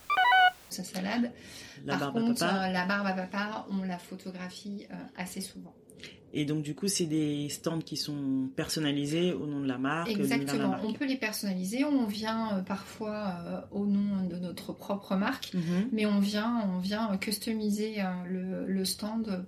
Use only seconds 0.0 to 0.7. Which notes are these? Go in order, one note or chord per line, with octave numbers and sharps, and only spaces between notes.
D6
F#5
B5
F#5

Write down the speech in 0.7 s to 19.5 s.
sa salade. La Par barbe à contre, papa. euh, la barbe à papa, on la photographie euh, assez souvent. Et donc du coup, c'est des stands qui sont personnalisés au nom de la marque, l'univers de la Exactement. marque. On peut les personnaliser. On vient euh, parfois euh, au nom de notre propre marque. Mhm. Mais on vient, on vient customiser euh, le, le stand